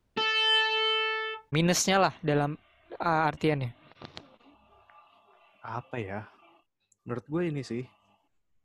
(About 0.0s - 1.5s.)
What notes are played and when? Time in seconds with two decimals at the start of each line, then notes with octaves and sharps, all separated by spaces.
0.17 A4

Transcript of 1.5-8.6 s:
minusnya lah dalam ah, artiannya. Apa ya? Menurut gue ini sih